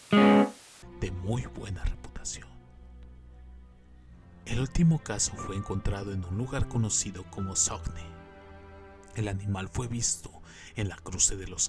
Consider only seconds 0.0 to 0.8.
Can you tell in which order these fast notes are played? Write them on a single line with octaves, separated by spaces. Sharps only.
G#3 C#4 B3